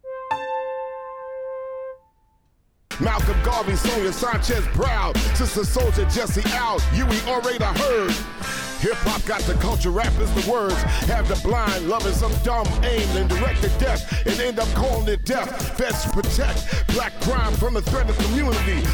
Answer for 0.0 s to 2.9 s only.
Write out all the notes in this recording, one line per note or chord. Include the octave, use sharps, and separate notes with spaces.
C5
A5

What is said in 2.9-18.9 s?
Malcolm Garvey, Sonia Sanchez proud. Sister Souljah Jesse out. You we already heard. Hip hop got the culture, rap is the words. Have the blind loving some dumb aim and direct to death and end up calling it death. Feds protect black crime from the threat of community.